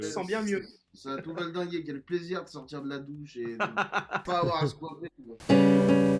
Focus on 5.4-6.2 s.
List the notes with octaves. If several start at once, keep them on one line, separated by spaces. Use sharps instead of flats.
C#3 G3 B3 C#4
C#4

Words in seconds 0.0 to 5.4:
ouais. Je sens bien mieux. Ça a tout valdingué. Quel plaisir de sortir de la douche et de pas avoir à se coiffer.